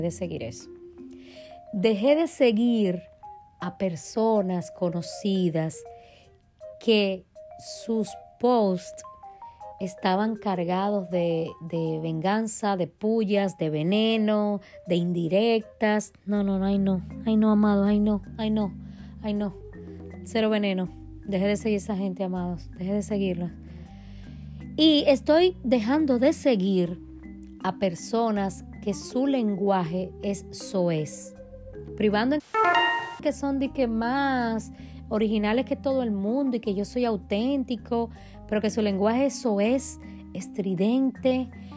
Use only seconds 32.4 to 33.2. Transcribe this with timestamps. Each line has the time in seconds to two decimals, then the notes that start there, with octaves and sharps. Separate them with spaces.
32.54 A4
32.65 F4
32.75 A#5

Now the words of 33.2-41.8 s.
que son de que más originales que todo el mundo y que yo soy auténtico, pero que su lenguaje eso es estridente